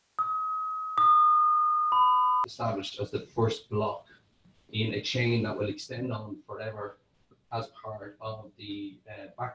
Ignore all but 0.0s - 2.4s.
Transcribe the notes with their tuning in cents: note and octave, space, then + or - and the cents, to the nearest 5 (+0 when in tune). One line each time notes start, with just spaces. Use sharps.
D#6 +35
D#6 -30
B5 +30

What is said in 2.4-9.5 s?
established as the first block in a chain that will extend on forever as part of the uh, back